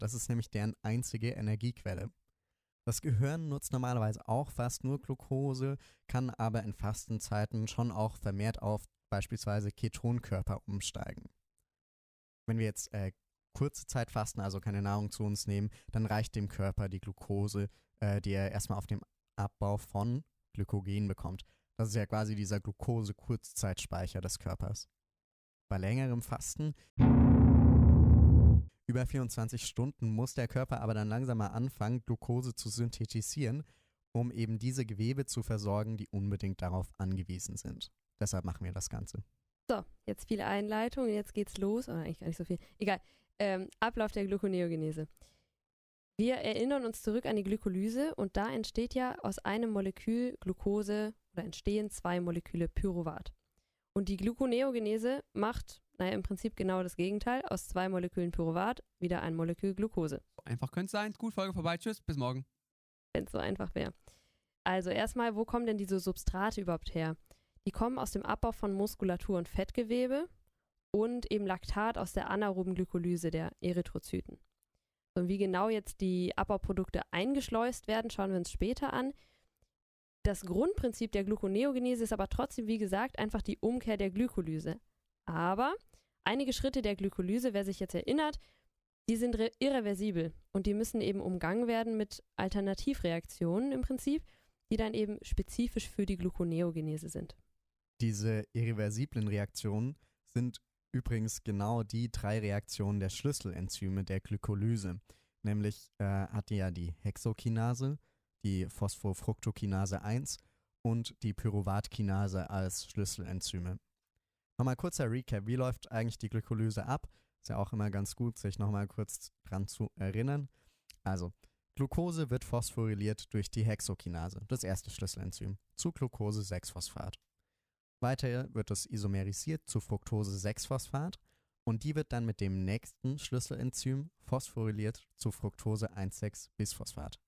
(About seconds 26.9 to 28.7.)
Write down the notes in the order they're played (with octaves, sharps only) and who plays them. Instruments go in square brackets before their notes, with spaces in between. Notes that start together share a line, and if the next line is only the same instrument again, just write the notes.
[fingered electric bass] D1 E2 C3 A#3